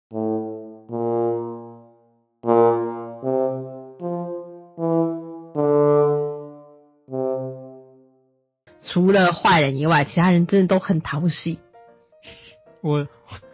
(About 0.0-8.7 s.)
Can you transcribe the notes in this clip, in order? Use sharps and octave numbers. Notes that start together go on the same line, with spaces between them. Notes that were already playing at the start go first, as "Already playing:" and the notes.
A2
A#2
A#2
C3
F3
E3
D3
C3